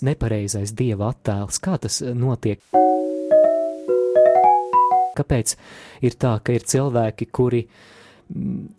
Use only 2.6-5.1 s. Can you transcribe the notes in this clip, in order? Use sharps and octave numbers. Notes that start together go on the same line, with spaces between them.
D#4 F#4 C#5 F#5
D#5
E5
F#4 B4
D#5
E5
F#5
G#5
B5
F#5